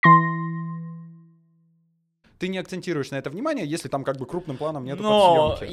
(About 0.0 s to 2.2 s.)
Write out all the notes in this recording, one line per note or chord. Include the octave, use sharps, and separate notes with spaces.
E3 C6 A#6